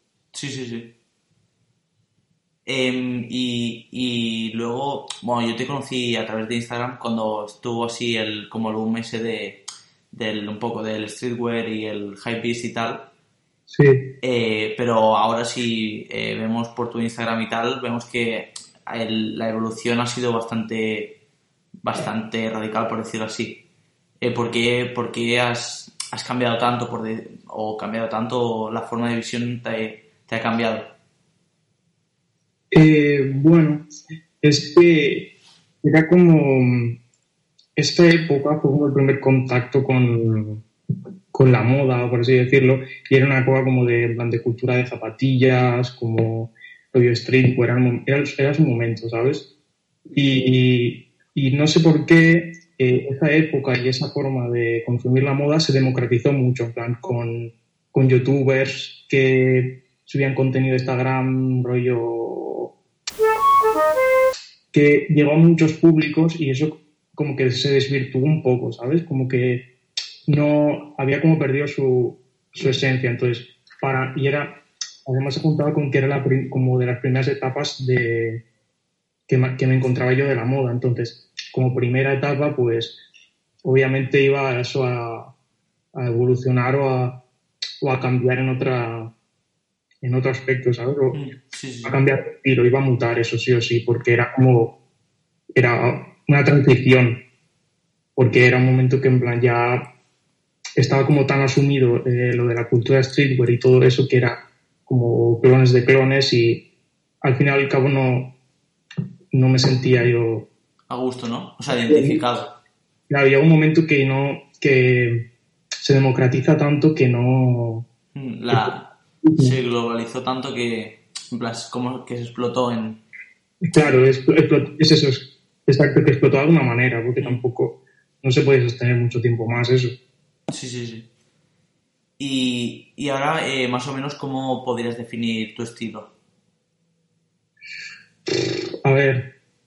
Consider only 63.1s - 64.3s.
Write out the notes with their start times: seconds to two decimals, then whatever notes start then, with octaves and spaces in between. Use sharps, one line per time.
63.18 A4
63.38 C#6
63.62 A4
63.76 D#4
63.94 C5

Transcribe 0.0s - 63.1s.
Sí, sí, sí. Em, y, y luego, bueno, yo te conocí a través de Instagram cuando estuvo así el, como el boom ese de, del, un poco del streetwear y el hypebeast y tal. Sí, Eh, pero ahora si eh, vemos por tu Instagram y tal, vemos que el- la evolución ha sido bastante, bastante radical, por decirlo así. Eh, ¿por, qué, por qué has, has cambiado tanto por de- o cambiado tanto la forma de visión te, te ha cambiado? Eh, bueno, es que era como esta época fue como el primer contacto con, con la moda, por así decirlo, y era una época como de, de cultura de zapatillas, como rollo streetwear, era, era su momento, ¿sabes? Y, y no sé por qué eh, esa época y esa forma de consumir la moda se democratizó mucho, en plan, con, con youtubers que subían contenido de Instagram, rollo